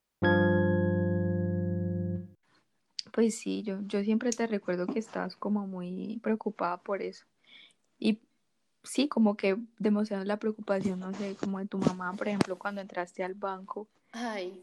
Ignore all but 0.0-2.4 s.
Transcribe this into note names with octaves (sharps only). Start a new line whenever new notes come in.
G2 F3 G#6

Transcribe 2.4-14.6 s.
Pues sí, yo, yo siempre te recuerdo que estabas como muy preocupada por eso. Y sí, como que demostrar la preocupación, no sé, como de tu mamá, por ejemplo, cuando entraste al banco, Ay.